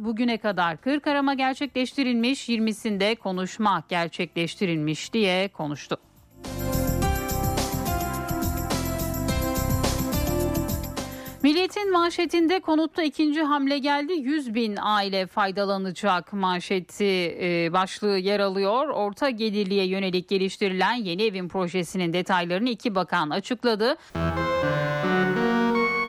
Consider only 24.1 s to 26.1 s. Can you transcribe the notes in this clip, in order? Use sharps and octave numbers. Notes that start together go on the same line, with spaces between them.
E2
C5
D3
F#3
A#3
C#6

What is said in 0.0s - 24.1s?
Bugüne kadar 40 arama gerçekleştirilmiş, 20'sinde konuşma gerçekleştirilmiş diye konuştu. Milliyetin manşetinde konutta ikinci hamle geldi. 100 bin aile faydalanacak manşeti e, başlığı yer alıyor. Orta gelirliğe yönelik geliştirilen yeni evin projesinin detaylarını iki bakan açıkladı.